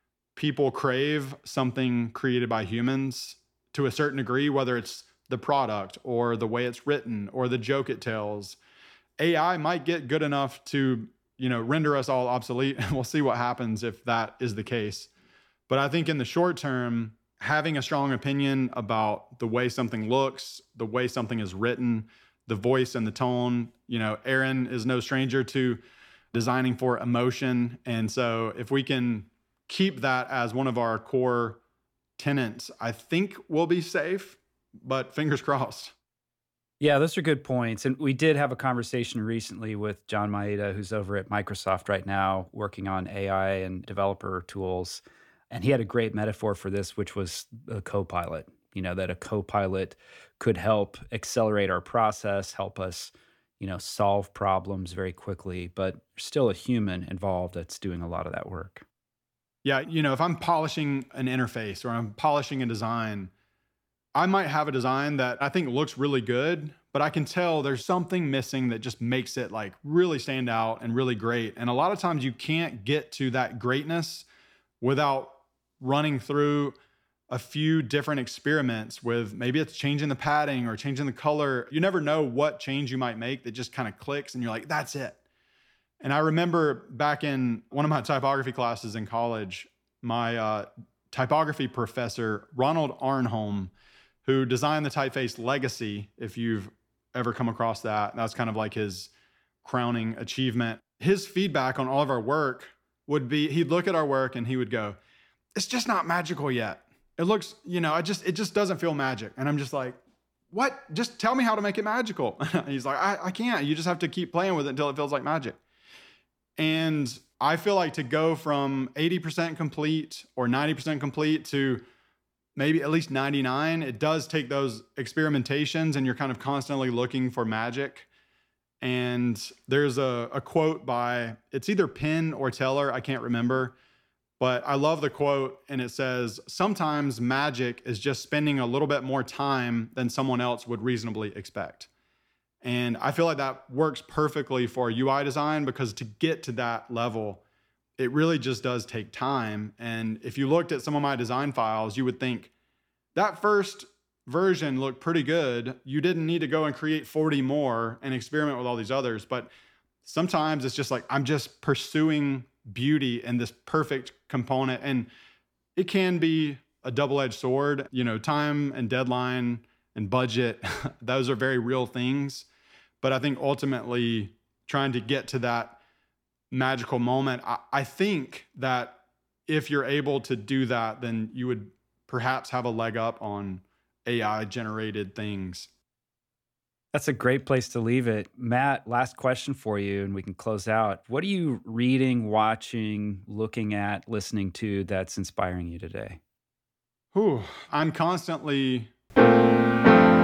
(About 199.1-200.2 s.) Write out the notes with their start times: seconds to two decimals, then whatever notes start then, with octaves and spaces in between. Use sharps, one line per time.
199.16 A#2 A3 C4
199.84 G2 F3 A3 C4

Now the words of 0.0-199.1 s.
people crave something created by humans to a certain degree, whether it's the product or the way it's written or the joke it tells. AI might get good enough to, you know, render us all obsolete and we'll see what happens if that is the case. But I think in the short term, having a strong opinion about the way something looks, the way something is written, the voice and the tone, you know, Aaron is no stranger to designing for emotion. And so if we can keep that as one of our core tenants, I think we'll be safe but fingers crossed. Yeah, those are good points. And we did have a conversation recently with John Maeda, who's over at Microsoft right now working on AI and developer tools. And he had a great metaphor for this, which was a co pilot. You know, that a co pilot could help accelerate our process, help us, you know, solve problems very quickly, but still a human involved that's doing a lot of that work. Yeah. You know, if I'm polishing an interface or I'm polishing a design, I might have a design that I think looks really good, but I can tell there's something missing that just makes it like really stand out and really great. And a lot of times you can't get to that greatness without running through a few different experiments with maybe it's changing the padding or changing the color. You never know what change you might make that just kind of clicks and you're like, that's it. And I remember back in one of my typography classes in college, my uh, typography professor, Ronald Arnholm, who designed the typeface Legacy, if you've ever come across that, that's kind of like his crowning achievement. His feedback on all of our work would be he'd look at our work and he would go, It's just not magical yet. It looks, you know, I just it just doesn't feel magic. And I'm just like, what? Just tell me how to make it magical. He's like, I, I can't. You just have to keep playing with it until it feels like magic. And I feel like to go from 80% complete or 90% complete to maybe at least 99, it does take those experimentations and you're kind of constantly looking for magic. And there's a, a quote by, it's either Penn or Teller, I can't remember, but I love the quote. And it says, Sometimes magic is just spending a little bit more time than someone else would reasonably expect. And I feel like that works perfectly for UI design because to get to that level, it really just does take time. And if you looked at some of my design files, you would think that first version looked pretty good. You didn't need to go and create 40 more and experiment with all these others. But sometimes it's just like I'm just pursuing beauty and this perfect component. And it can be a double edged sword. You know, time and deadline and budget, those are very real things. But I think ultimately trying to get to that magical moment, I, I think that if you're able to do that, then you would perhaps have a leg up on AI generated things. That's a great place to leave it. Matt, last question for you, and we can close out. What are you reading, watching, looking at, listening to that's inspiring you today? Whew, I'm constantly